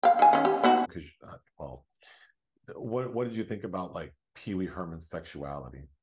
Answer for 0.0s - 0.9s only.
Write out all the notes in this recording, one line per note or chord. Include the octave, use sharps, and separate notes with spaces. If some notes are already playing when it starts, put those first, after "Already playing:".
F5 G5
D#3 G#5
D#3 C#4
G4
B3 D#4 F#4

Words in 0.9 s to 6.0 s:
Because, uh, well, what what did you think about like Pee Wee Herman's sexuality?